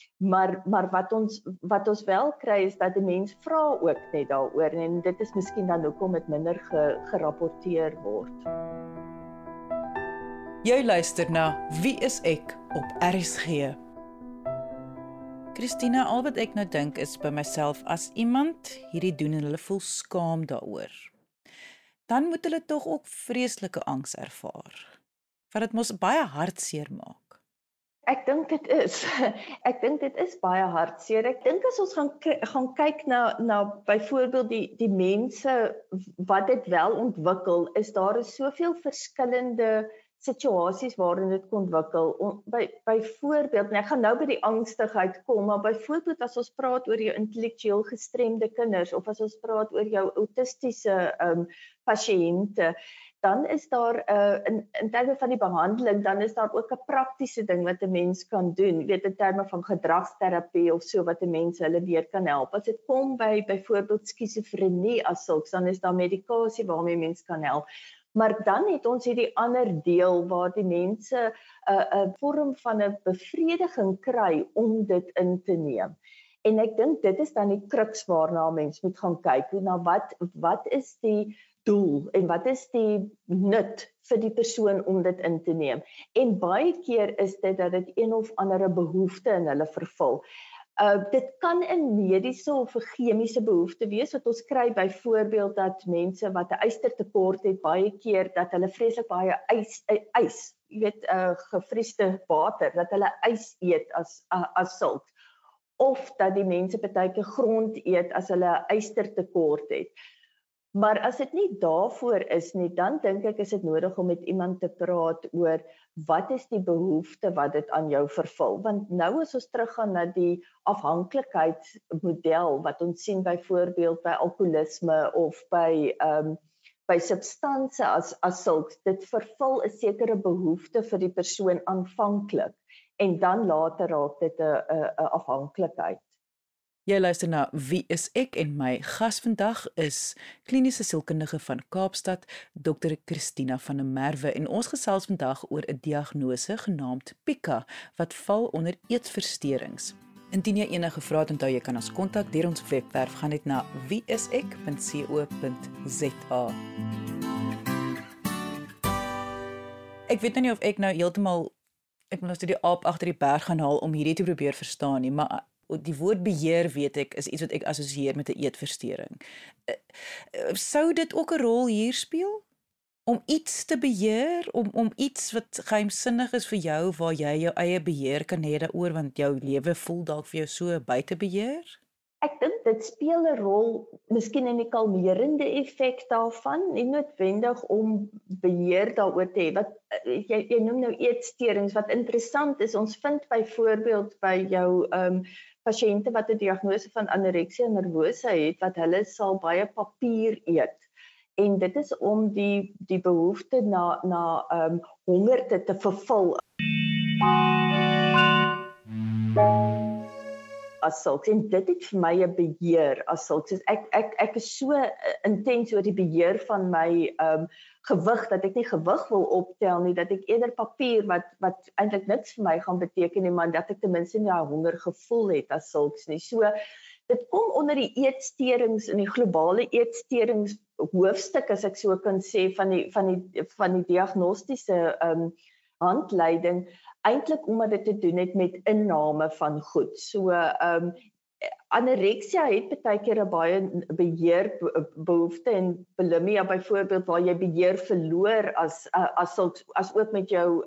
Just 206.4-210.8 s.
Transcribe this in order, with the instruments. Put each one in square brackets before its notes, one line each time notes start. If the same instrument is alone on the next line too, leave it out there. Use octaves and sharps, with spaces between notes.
[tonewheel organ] D#3 F#3 A3
[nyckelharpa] F#4 [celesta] G#5 C6 D#6
[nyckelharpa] F#4 D5
[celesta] C6 F#6 F7
[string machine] A2
[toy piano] G#4 D#5 G#5
[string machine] C#5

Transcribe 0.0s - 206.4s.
maar maar wat ons wat ons wel kry is dat 'n mens vra ook net daaroor en dit is miskien dan hoekom dit minder ge, gerapporteer word. Jy luister na Wie is ek op RSG. Christina, al wat ek nou dink is by myself as iemand hierdie doen en hulle voel skaam daaroor. Dan moet hulle tog ook vreeslike angs ervaar. Want dit mos baie hartseer maak. Ek dink dit is. Ek dink dit is baie hartseer. Ek dink as ons gaan gaan kyk na na byvoorbeeld die die mense wat dit wel ontwikkel, is daar is soveel verskillende situasies waarin dit kon ontwikkel. By byvoorbeeld, ek gaan nou by die angstigheid kom, maar byvoorbeeld as ons praat oor jou intellektueel gestremde kinders of as ons praat oor jou autistiese ehm um, pasiënte, dan is daar 'n uh, in in terme van die behandeling, dan is daar ook 'n praktiese ding wat 'n mens kan doen, weet in terme van gedragsterapie of so wat 'n mens hulle weer kan help. As dit kom by byvoorbeeld skizofrenie as sulks, dan is daar medikasie waarmee mens kan help. Maar dan het ons hierdie ander deel waar die mense 'n uh, 'n vorm van 'n bevrediging kry om dit in te neem. En ek dink dit is dan die kruks waarna mens moet gaan kyk. Na wat wat is die doel en wat is die nut vir die persoon om dit in te neem? En baie keer is dit dat dit een of ander behoefte in hulle vervul. Uh dit kan 'n mediese of 'n chemiese behoefte wees wat ons kry byvoorbeeld dat mense wat 'n ystertekort het baie keer dat hulle vreeslik baie ys ys, jy weet, uh gefriesde water, dat hulle ys eet as uh, as sulk of dat die mense baie keer grond eet as hulle ystertekort het. Maar as dit nie daarvoor is nie, dan dink ek is dit nodig om met iemand te praat oor wat is die behoefte wat dit aan jou vervul? Want nou as ons teruggaan na die afhanklikheidsmodel wat ons sien byvoorbeeld by alkoholisme of by ehm um, by substansie as as sulks, dit vervul 'n sekere behoefte vir die persoon aanvanklik en dan later raak dit 'n 'n afhanklikheid. Jy luister na Wie is ek en my gas vandag is kliniese sielkundige van Kaapstad, Dr. Christina van der Merwe en ons gesels vandag oor 'n diagnose genaamd Pica wat val onder eetversteurings. Indien jy enige vrae het, onthou jy kan ons kontak deur ons webwerf gaan net na wieisek.co.za. Ek weet nou nie of ek nou heeltemal ek moet nou die aap agter die berg gaan haal om hierdie te probeer verstaan nie, maar die woord beheer weet ek is iets wat ek assosieer met 'n eetversteuring. Eh, eh, sou dit ook 'n rol hier speel? Om iets te beheer, om om iets wat geheimsinnig is vir jou waar jy jou eie beheer kan hê daaroor want jou lewe voel dalk vir jou so buite beheer? Ek dink dit speel 'n rol, miskien in die kalmerende effek daarvan, nie noodwendig om beheer daaroor te hê. Wat eh, jy jy noem nou eetsteurings wat interessant is. Ons vind byvoorbeeld by jou ehm um, pasiënte wat 'n diagnose van anoreksia nervosa het wat hulle sal baie papier eet. En dit is om die die behoefte na na ehm um, honger te, te vervul